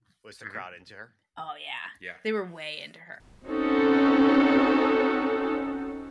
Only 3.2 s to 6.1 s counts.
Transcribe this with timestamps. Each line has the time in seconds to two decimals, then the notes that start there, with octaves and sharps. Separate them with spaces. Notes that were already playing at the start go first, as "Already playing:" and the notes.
3.47 C4 C#4 D#4 F#4 A4